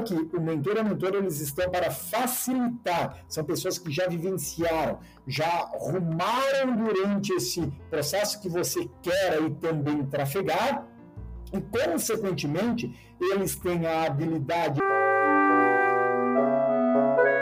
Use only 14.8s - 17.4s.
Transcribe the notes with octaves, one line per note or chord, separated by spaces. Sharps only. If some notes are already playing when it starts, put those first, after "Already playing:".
Already playing: G4
A2
D4
B2
B2
B3
C#3 E5
B3
C#3
B4
C#3 C#5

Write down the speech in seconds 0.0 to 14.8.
que o mentor e a mentora eles estão para facilitar. São pessoas que já vivenciaram, já rumaram durante esse processo que você quer aí também trafegar. E, consequentemente, eles têm a habilidade,